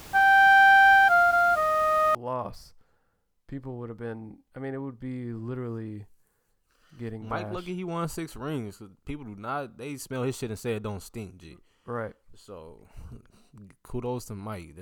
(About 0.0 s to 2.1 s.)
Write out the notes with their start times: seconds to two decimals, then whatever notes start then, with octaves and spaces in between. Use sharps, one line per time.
0.15 G5
1.09 F5
1.32 F5
1.56 D#5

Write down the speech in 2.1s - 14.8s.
loss, people would have been. I mean, it would be literally getting Mike, bashed. at he won six rings. People do not they smell his shit and say it don't stink. G. right. So kudos to Mike. The